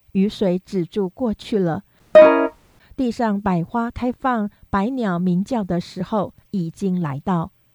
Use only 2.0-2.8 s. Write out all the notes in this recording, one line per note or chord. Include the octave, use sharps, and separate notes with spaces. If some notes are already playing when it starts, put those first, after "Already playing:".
C#4 E4 A#4 D#5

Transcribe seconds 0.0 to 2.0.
雨水止住过去了，